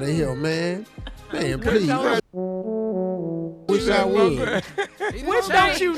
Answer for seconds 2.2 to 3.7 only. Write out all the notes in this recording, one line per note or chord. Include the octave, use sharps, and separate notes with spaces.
F#3
A3
F#3
E3